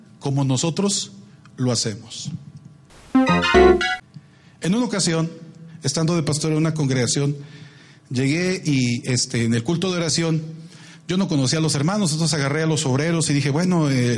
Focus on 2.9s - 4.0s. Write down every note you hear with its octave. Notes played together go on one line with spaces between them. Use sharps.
C4
F2 F3 C5 A#5 D#6 B6
A#5 C6 D#6 F6 F#6 A6
C2 A3 F4 F#4 B6
F#5 F6 G#6 B6